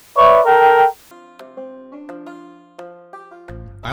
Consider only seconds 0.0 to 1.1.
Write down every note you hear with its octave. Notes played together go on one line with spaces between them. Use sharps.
B4 C#5 D5 E5 C#6
A4 A#4 G5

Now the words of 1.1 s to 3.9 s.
I